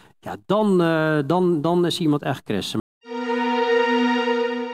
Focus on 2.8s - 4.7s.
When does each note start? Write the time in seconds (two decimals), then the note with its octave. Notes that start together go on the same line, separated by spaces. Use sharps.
3.00 B3 A#4 A#5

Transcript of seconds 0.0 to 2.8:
ja, dan, uh, dan, dan is iemand echt christen.